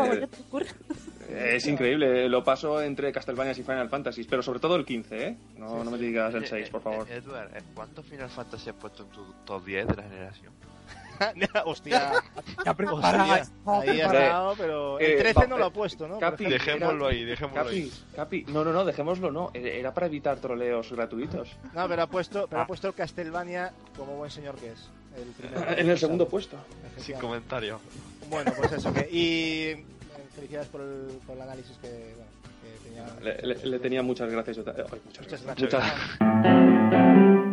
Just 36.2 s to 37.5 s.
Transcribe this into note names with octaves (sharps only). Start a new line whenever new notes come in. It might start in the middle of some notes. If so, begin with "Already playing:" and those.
A2
F#3 A3 C4
A2
F#3 A3 C4
G3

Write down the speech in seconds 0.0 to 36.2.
mogollón tu curro. Es increíble. Lo paso entre Castlevania y Final Fantasy, pero sobre todo el 15, ¿eh? No, no me digas el 6, por favor. Eh, Edward, eh, ¿cuántos Final Fantasy has puesto en tu top 10 de la generación? Hostia. Ya prepara. Hostia. Ahí ha estado, pero eh, el 13 va- no lo ha puesto, ¿no? Capi. Dejémoslo ahí, dejémoslo Capi, ahí. Capi, no, no, no, dejémoslo, no. Era para evitar troleos gratuitos. No, pero ha puesto, pero Ah. ha puesto el Castlevania como buen señor que es. El primero. En el segundo puesto. Sin comentario. Bueno, pues eso. Que, y eh, felicidades por el, por el análisis que, bueno, que tenía. Le, le- le tenía muchas gracias. yo ta- ay, muchas Muchas gracias. gracias.